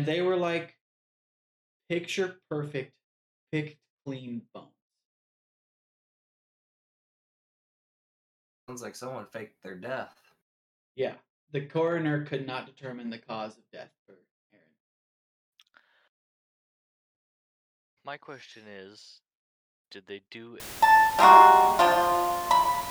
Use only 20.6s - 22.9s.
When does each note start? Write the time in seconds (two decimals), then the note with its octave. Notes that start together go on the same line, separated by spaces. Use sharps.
20.82 A5
21.19 G3 G#3 A#3 F#4
21.79 F3 D4 F4
22.51 B5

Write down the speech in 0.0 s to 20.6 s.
they were like picture perfect, picked clean bones. Sounds like someone faked their death. Yeah, the coroner could not determine the cause of death for Aaron. My question is, did they do